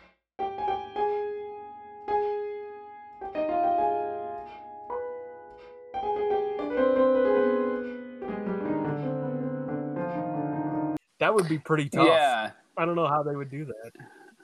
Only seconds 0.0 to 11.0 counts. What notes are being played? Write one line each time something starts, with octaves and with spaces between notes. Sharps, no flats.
G4 G5
G#5
G4 G5
G#4 G#5
G#4 G#5
G4 G5
D#4 D#5
F4 F5
G4 G5
G#4 G#5
B4 B5
G5
G#4 G#5
G#4 G#5
G4 G5
D4 D5
B4
C4 C5
C4 C5
B4
G#4
B3 B4
G4
G#3 G#4
G3 G4
D4
D#3 D#4
D3 D4
C4
B3
C4
D3 D4
F3 F4
D#3 D#4
D3 D4
D#3 D#4
D4
D#3 D#4